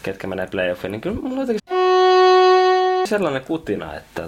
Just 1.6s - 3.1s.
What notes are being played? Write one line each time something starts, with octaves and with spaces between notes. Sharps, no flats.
F#4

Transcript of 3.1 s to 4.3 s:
sellainen kutina, että